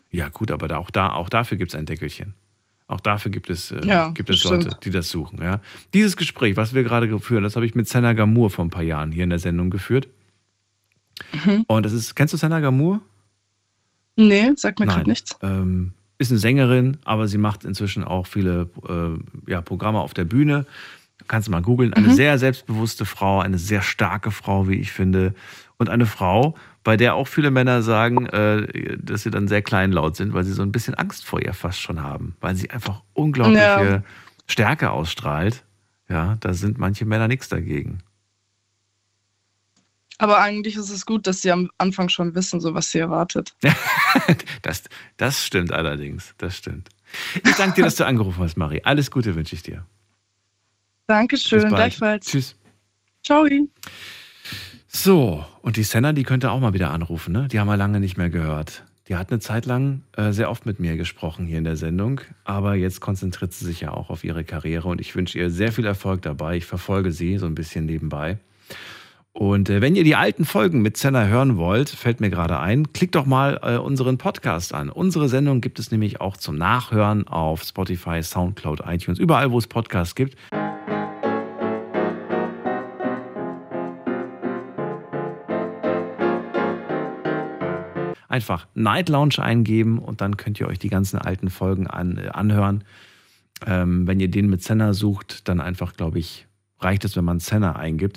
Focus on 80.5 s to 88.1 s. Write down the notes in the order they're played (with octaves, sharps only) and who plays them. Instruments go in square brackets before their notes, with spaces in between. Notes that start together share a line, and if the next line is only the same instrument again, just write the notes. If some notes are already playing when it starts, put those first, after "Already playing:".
[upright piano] G#2 D#3 G#3
G#2 D#3 G#3
A2 F#3 A3 C#4
A2 F#3 A3 C#4
G#2 F3 A#3 D#4 F#4
G#2 F3 A#3 D#4 F#4
B2 G3 C4 D#4 F#4
B2 G3 C4 D#4 F#4
C3 F3 G#3
C3 F3 G#3
B2 G3 C4 F4
B2 G3 C4 F4
D3 F3 G#3
D3 F3 G#3
A2 F3 A3 C4 D#4
A2 F3 A3 C4 D#4
G#2 F3 A#3 C#4 F4
G#2 F3 A#3 C#4 F4
D#3 F#3 A3 C4
D#3 F#3 A3 C4
F#2 D3 F3
D3 F3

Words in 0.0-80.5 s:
Ja, gut, aber da, auch, da, auch dafür gibt es ein Deckelchen. Auch dafür gibt es, äh, Ja, gibt es Leute, stimmt. die das suchen. Ja. Dieses Gespräch, was wir gerade führen, das habe ich mit Senna Gamur vor ein paar Jahren hier in der Sendung geführt. Mhm. Und das ist, kennst du Senna Gamur? Nee, sagt mir gerade nichts. Ähm, ist eine Sängerin, aber sie macht inzwischen auch viele äh, ja, Programme auf der Bühne. Kannst du mal googeln. Eine Mhm. sehr selbstbewusste Frau, eine sehr starke Frau, wie ich finde. Und eine Frau, bei der auch viele Männer sagen, äh, dass sie dann sehr kleinlaut sind, weil sie so ein bisschen Angst vor ihr fast schon haben. Weil sie einfach unglaubliche Ja. Stärke ausstrahlt. Ja, da sind manche Männer nichts dagegen. Aber eigentlich ist es gut, dass sie am Anfang schon wissen, so was sie erwartet. Das, das stimmt allerdings. Das stimmt. Ich danke dir, dass du angerufen hast, Marie. Alles Gute wünsche ich dir. Dankeschön, gleichfalls. Tschüss. Ciao. So, und die Senna, die könnte auch mal wieder anrufen, ne? Die haben wir lange nicht mehr gehört. Die hat eine Zeit lang äh, sehr oft mit mir gesprochen hier in der Sendung, aber jetzt konzentriert sie sich ja auch auf ihre Karriere und ich wünsche ihr sehr viel Erfolg dabei. Ich verfolge sie so ein bisschen nebenbei. Und äh, wenn ihr die alten Folgen mit Senna hören wollt, fällt mir gerade ein, klickt doch mal äh, unseren Podcast an. Unsere Sendung gibt es nämlich auch zum Nachhören auf Spotify, Soundcloud, iTunes, überall, wo es Podcasts gibt.